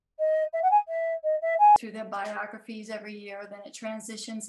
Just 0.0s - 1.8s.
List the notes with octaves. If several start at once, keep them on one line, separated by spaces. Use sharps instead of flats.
D#5
E5
F#5
G#5
E5
D#5
E5
G#5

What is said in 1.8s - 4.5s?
through their biographies every year, then it transitions